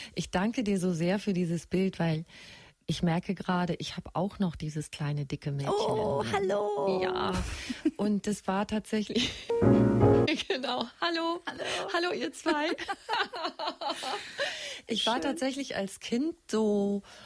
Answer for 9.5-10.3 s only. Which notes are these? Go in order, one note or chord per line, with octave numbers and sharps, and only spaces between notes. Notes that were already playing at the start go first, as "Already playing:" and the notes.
Already playing: A#4
B1 A#2 G#3 C#4
A#1 A#2 A#3 C#4 G#4